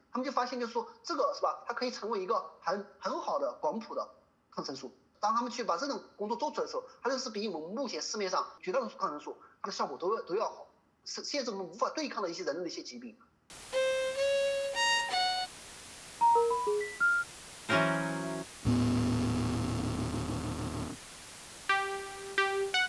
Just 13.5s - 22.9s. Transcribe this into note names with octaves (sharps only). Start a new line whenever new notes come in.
C5
C#5
A#5
F#5
A#5
A#4
B5
G#4
B6
F6
E3 F#3 C#4 F#4 A#4 C5
D#1 A2 B3
G4
G4
F#5